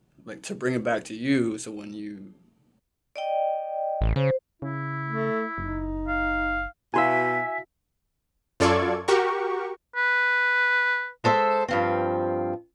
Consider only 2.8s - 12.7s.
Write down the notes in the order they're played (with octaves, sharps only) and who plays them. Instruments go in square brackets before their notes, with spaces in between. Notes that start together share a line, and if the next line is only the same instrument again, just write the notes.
[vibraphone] D5 D#5 G5
[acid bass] A1
[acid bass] C#3 [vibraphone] C5
[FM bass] C#3 [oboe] E4
[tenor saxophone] A3
[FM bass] F#1 [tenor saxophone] D#4
[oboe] F5
[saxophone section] B2 [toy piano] E4 F#4 F5 [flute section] E5 [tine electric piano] G#5 E6
[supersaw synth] F#2 F4 A4 D5 C#6 G#6
F#4 G4 A#4 C#6
[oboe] B4
[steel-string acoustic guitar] G#3 A4 C5 D#5 E5
G2 F3 C4